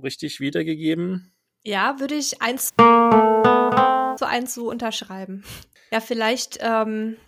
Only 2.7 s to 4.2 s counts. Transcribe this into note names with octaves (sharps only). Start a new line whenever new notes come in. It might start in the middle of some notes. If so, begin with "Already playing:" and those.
A#3
A3
B3
B3
C4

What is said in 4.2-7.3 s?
zu eins so unterschreiben. Ja, vielleicht ähm,